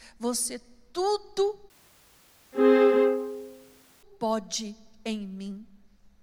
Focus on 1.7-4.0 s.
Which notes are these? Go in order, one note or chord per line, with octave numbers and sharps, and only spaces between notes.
C4 G#4 C5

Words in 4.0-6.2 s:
pode em mim.